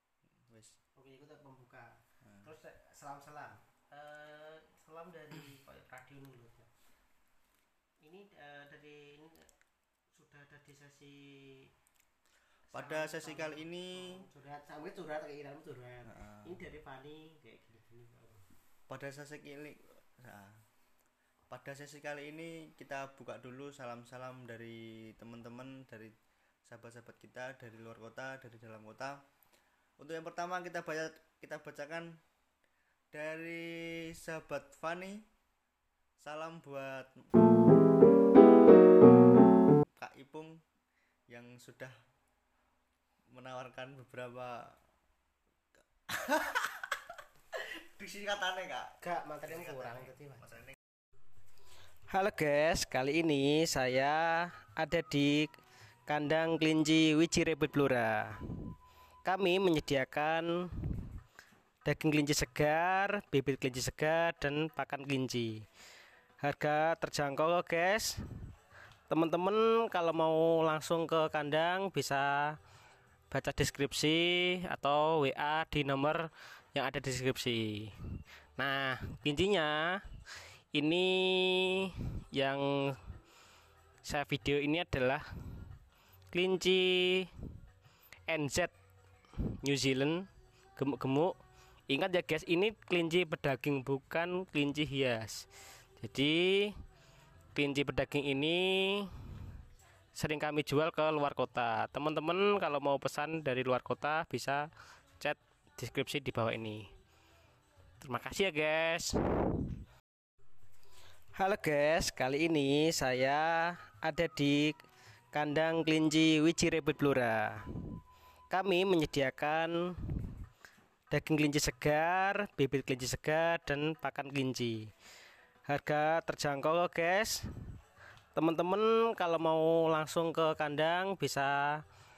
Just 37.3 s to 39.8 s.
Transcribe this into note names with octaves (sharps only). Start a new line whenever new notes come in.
A#2 F3 A3
E3 G#3 C4 E4 G4
G3 A#3 C#4
G#3 B3 E4 G4
F#3 A#3 D#4 F#4
B2 F#3 A#3
F#3 A3 C4
D3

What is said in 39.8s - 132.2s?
Kak Ipung yang sudah menawarkan beberapa diksi katanya kak Gak, materinya kurang tadi, Mas. Halo guys, kali ini saya ada di kandang kelinci Wiji Rebut Blora. Kami menyediakan daging kelinci segar, bibit kelinci segar, dan pakan kelinci. Harga terjangkau kok guys. Teman-teman kalau mau langsung ke kandang bisa baca deskripsi atau WA di nomor yang ada di deskripsi. Nah, intinya ini yang saya video ini adalah kelinci NZ New Zealand gemuk-gemuk ingat ya guys ini kelinci pedaging bukan kelinci hias jadi kelinci pedaging ini sering kami jual ke luar kota teman-teman kalau mau pesan dari luar kota bisa chat deskripsi di bawah ini terima kasih ya guys Halo guys, kali ini saya ada di kandang kelinci Wiji Rebut Blora. Kami menyediakan daging kelinci segar, bibit kelinci segar, dan pakan kelinci. Harga terjangkau guys. Teman-teman kalau mau langsung ke kandang bisa